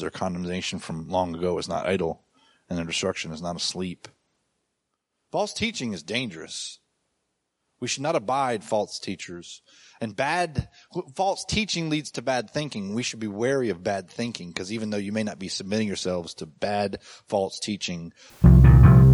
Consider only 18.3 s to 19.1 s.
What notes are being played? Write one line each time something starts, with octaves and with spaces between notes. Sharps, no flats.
C2 F3
A#2 D#3
C2 F3